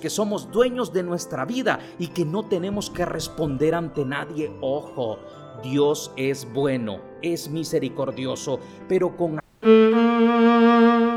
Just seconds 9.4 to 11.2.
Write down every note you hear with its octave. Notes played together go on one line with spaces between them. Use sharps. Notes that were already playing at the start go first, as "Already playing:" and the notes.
A3
A#3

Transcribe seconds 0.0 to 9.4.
que somos dueños de nuestra vida y que no tenemos que responder ante nadie. Ojo, Dios es bueno, es misericordioso, pero con